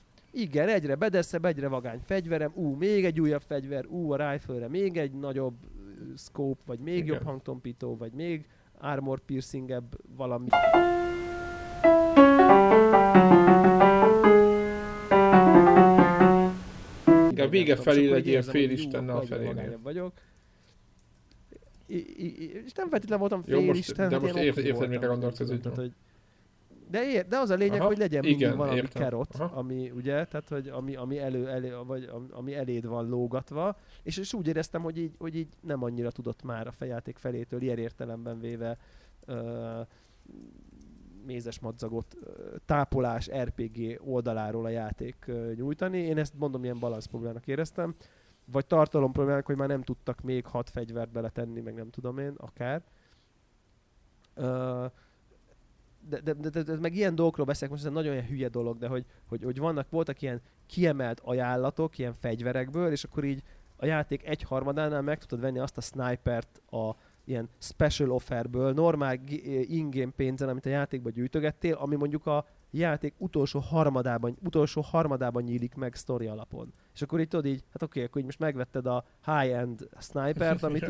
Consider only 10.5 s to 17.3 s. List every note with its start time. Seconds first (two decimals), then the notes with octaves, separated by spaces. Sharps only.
10.53 F5
10.63 E5
10.73 F4 F5
11.84 E4 E5
12.16 C#4 C#5
12.39 F#4
12.49 G3 G4
12.71 A3 A4
12.93 G3 G4
13.15 F#3 F#4
13.31 F3 F4
13.47 F#3 F#4
13.64 F#3 F#4
13.80 G3 G4
14.02 A3 A4
14.24 G#3 G#4
15.11 G3 G4
15.32 F#3 F#4
15.46 E4
15.54 F3 F4
15.66 G4
15.76 F#3 F#4
15.98 F3 F4
16.20 F#3 F#4
17.07 E3 E4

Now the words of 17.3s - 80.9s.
Igen, vége felé egy ilyen félistennel a felénél. vagyok és nem feltétlenül voltam fél Jó, most, Isten, de most ért, érted, mire gondolsz ez ügyben. Hogy, de, ér, de az a lényeg, Aha, hogy legyen igen, mindig valami értem. kerot, Aha. ami ugye, tehát hogy ami, ami, elő, elő, vagy ami eléd van lógatva, és, és úgy éreztem, hogy így, hogy így nem annyira tudott már a fejáték felétől ilyen értelemben véve uh, mézes madzagot tápolás RPG oldaláról a játék nyújtani. Én ezt mondom, ilyen balansz problémának éreztem vagy tartalom problémák, hogy már nem tudtak még hat fegyvert beletenni, meg nem tudom én, akár. De, de, de, de, de, meg ilyen dolgokról beszélek, most ez egy nagyon ilyen hülye dolog, de hogy, hogy, hogy vannak, voltak ilyen kiemelt ajánlatok, ilyen fegyverekből, és akkor így a játék egy harmadánál meg tudod venni azt a snipert a ilyen special offerből, normál in-game pénzen, amit a játékba gyűjtögettél, ami mondjuk a játék utolsó harmadában, utolsó harmadában nyílik meg sztori alapon. És akkor így tudod így, hát oké, akkor így most megvetted a high-end snipert, amit